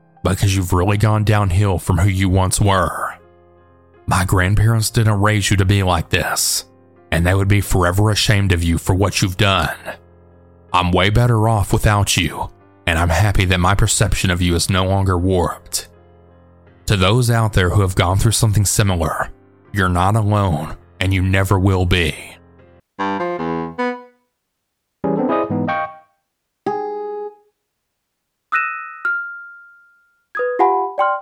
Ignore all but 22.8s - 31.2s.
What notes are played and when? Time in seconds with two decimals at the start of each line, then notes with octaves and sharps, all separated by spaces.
22.99 G2
23.20 F3
23.38 E2
23.79 B3
25.04 E3 G3 C#4 G#4
25.17 B3 C4 D4 A4
25.29 E4 G#4 C5 D5 D#5 D#6
25.50 G#2 E3 G#3 B3 D#4
25.68 D#5 F5 G5 C#6
26.66 G#4
28.52 D#6 E6 F#6 A#6 D#7 E7
29.05 F6
30.35 B4 D#6 G#6
30.59 F4 G4 F5 F#5 G#5 B5
30.98 D5 G5 C6 F6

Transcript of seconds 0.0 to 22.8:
because you've really gone downhill from who you once were. My grandparents didn't raise you to be like this, and they would be forever ashamed of you for what you've done. I'm way better off without you, and I'm happy that my perception of you is no longer warped. To those out there who have gone through something similar, you're not alone and you never will be.